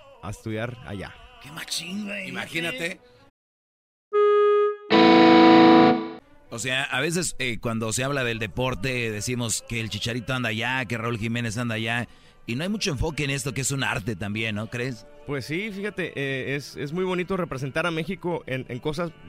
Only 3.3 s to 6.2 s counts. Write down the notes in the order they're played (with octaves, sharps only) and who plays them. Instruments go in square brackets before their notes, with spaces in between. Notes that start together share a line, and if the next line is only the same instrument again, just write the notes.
[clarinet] G#4
[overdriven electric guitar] A3 B3 [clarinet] E4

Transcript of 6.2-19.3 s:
O sea, a veces eh, cuando se habla del deporte decimos que el Chicharito anda allá, que Raúl Jiménez anda allá. Y no hay mucho enfoque en esto que es un arte también, ¿no crees? Pues sí, fíjate, eh, es, es muy bonito representar a México en, en cosas